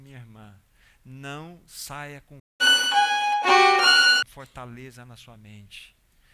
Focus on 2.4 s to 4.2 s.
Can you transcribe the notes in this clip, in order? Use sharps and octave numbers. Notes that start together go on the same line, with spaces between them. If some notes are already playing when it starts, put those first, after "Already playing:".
F#6
G#5
F#4 G4
F6 F#6